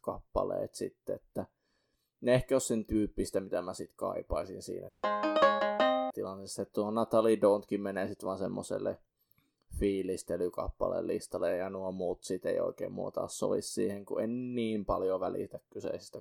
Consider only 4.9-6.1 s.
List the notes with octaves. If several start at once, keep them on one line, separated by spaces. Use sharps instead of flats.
G#3 C5
D#4
D#5
G#3 C#5
G#3
C4 D#5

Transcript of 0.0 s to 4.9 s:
kappaleet sitten, että ne ehkä on sen tyyppistä, mitä mä sitten kaipaisin siinä